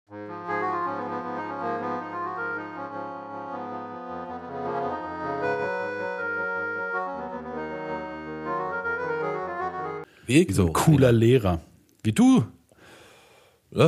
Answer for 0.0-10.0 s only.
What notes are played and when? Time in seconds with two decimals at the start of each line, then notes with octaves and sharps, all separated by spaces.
0.09 G#2
0.28 F3
0.48 G#2 G#4
0.61 F#4
0.67 F3
0.72 F4
0.85 G#2 C#4
0.98 B3
1.04 F3
1.11 B3
1.23 G#2 B3
1.37 D#4
1.43 F3
1.48 C#4
1.61 G#2 A#3
1.80 F3 B3
2.00 G#2 D#4
2.12 F4
2.19 F3
2.25 F#4
2.37 G#2 A#4
2.56 F3 D#4
2.75 G#2 C#4
2.94 F3
3.14 G#2
3.32 F3
3.51 G#2 B3
3.70 F3
3.89 F3
4.08 F2
4.28 F2 B3
4.41 B3
4.47 C#3
4.53 B3
4.65 F3 A#3
4.74 C#4
4.79 B3
4.84 F2
4.91 D#4
5.03 F2
5.23 C#3
5.41 G#2 B4
5.61 F#3
5.79 G#2
5.99 F#3
6.17 G#2 A#4
6.36 F#3
6.55 G#2
6.75 F#3
6.93 F#3 F#4
7.06 C#4
7.12 D#2
7.18 B3
7.31 D#2 B3
7.44 B3
7.50 D#3
7.56 D#4
7.69 F#3
7.88 D#2
8.08 D#2
8.26 D#3
8.45 F#3 F4
8.58 F#4
8.64 F2
8.71 A#4
8.83 F2 A#4
8.96 B4
9.02 D#3
9.08 A#4
9.21 F#3 G#4
9.33 F#4
9.41 F2
9.47 F4
9.59 F2 F#4
9.72 F#4
9.78 D#3
9.84 G#4